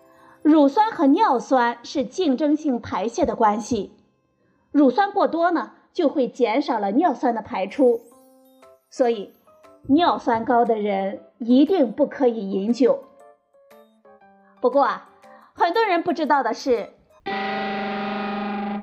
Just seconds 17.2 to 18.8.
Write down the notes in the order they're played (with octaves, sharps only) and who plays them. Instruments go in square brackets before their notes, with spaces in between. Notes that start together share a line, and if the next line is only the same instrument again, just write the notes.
[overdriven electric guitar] G#3 G4